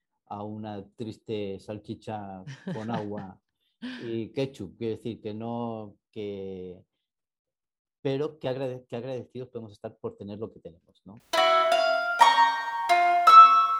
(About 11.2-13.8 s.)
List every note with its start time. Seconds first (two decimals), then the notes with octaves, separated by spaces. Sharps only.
11.33 E4 F#4
11.72 F5
12.19 G5 A#5 C#6
12.89 F4
13.27 C#6 E6